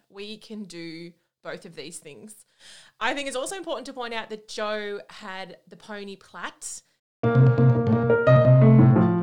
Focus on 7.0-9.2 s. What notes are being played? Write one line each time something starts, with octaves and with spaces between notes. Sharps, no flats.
A#2 A#3
C3
A#3
A#2
C3 A#3
A#2
A#3
A2
A#2 A#3
A#4
C3 D#5
A#2
C3 D#5
A3
A2
F3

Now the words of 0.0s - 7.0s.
We can do both of these things. I think it's also important to point out that Jo had the pony plait